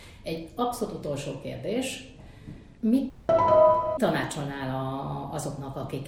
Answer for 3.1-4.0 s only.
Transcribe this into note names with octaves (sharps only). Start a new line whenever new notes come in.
E5
B5
D#5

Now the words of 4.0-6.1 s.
tanácsolnál azoknak, akik